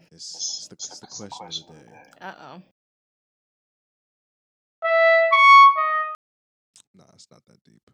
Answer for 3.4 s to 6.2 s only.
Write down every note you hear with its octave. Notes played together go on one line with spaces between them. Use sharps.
E5
C#6
D#5